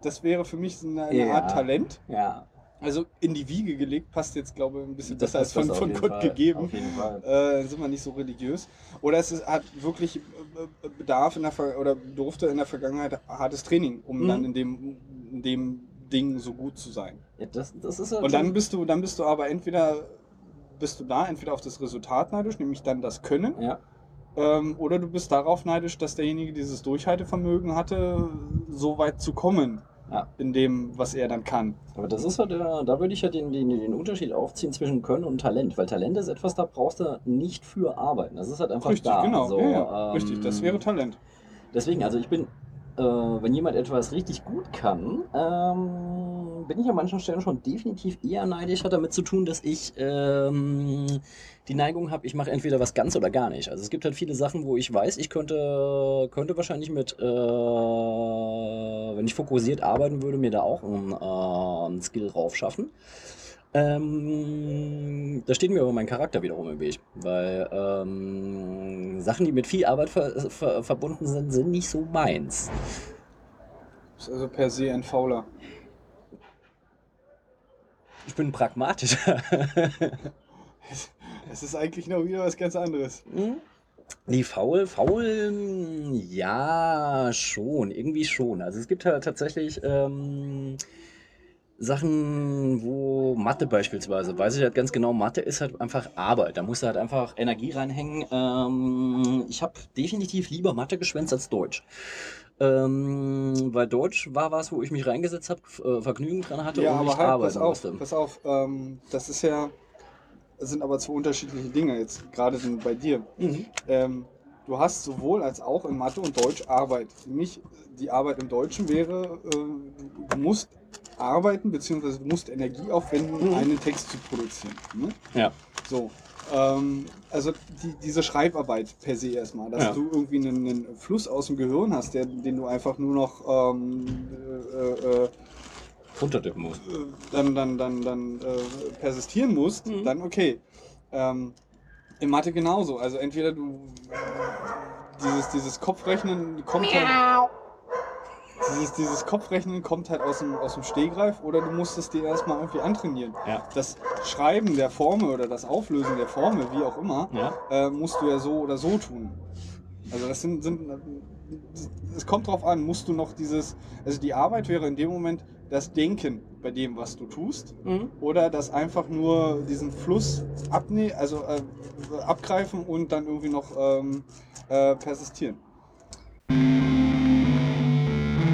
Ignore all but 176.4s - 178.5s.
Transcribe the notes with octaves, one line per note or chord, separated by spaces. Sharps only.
D3 C4
D2 C4
D2 C4
D3 B3
D3
D2
E3